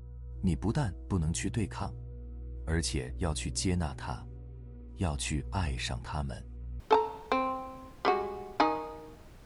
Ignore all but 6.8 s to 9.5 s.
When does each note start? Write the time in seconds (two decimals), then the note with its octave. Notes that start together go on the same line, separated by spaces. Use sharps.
6.91 A4 A5 A#5
7.32 C4
8.05 G3 G#3 F#4
8.60 D#3 D#4 G#5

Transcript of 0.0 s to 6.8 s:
你不但不能去对抗，而且要去接纳它，要去爱上他们，